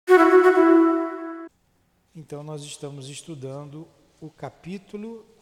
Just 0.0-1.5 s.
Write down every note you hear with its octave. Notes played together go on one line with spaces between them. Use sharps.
F#4
E4
F#4
F#4
E4